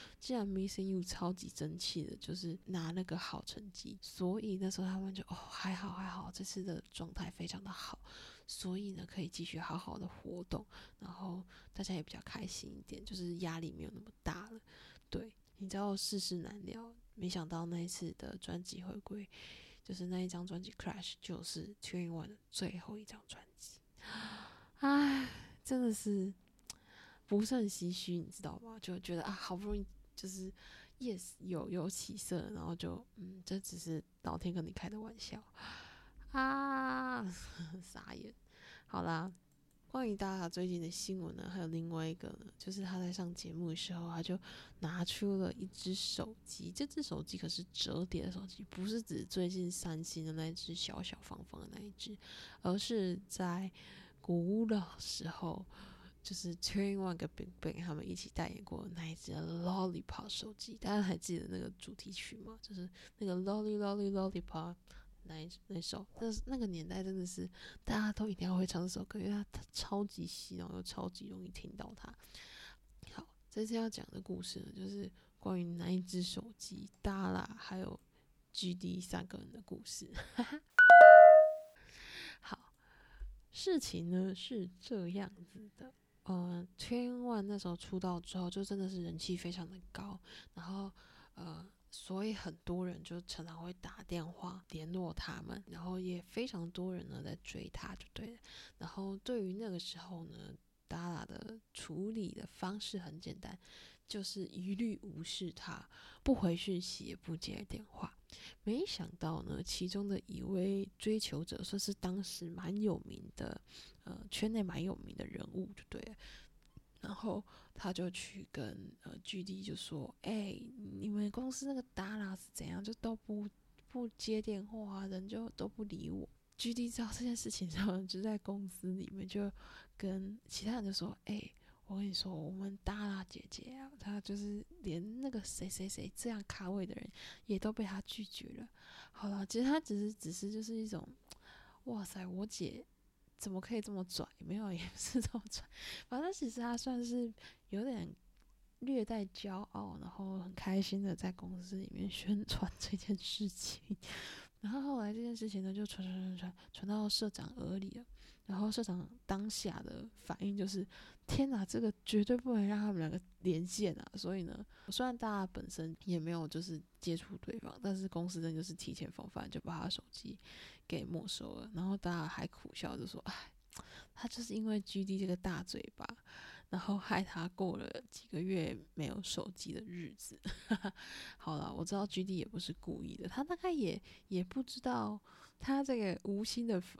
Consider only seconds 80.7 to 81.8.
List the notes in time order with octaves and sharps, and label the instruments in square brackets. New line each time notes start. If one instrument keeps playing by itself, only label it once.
[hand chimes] F#6
F5
D#5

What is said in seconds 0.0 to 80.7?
既然 Missing You 超级争气的，就是拿了个好成绩，所以那时候他们就哦还好还好，这次的状态非常的好，所以呢可以继续好好的活动，然后大家也比较开心一点，就是压力没有那么大了。对，你知道世事难料，没想到那一次的专辑回归。就是那一张专辑《Crash》，就是 Twin One 的最后一张专辑，唉，真的是不是很唏嘘，你知道吗？就觉得啊，好不容易就是 Yes 有有起色，然后就嗯，这只是老天跟你开的玩笑 啊，傻眼。好啦，关于达拉最近的新闻呢，还有另外一个呢，就是他在上节目的时候，他就拿出了一只手机，这只手机可是折叠的手机，不是指最近三星的那只小小方方的那一只，而是在古老时候，就是 Twenty One 跟 Big Bang 他们一起代言过那一只 Lollipop 手机，大家还记得那个主题曲吗？就是那个 Lolly Lolly Lollipop。那那首，那那个年代真的是大家都一定要会唱这首歌，因为它超级洗脑又超级容易听到它。好，这次要讲的故事呢，就是关于那一只手机、达拉还有 GD 三个人的故事。